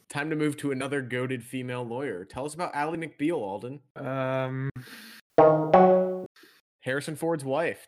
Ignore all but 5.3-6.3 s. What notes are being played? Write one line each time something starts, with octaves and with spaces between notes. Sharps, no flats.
D#3
F#3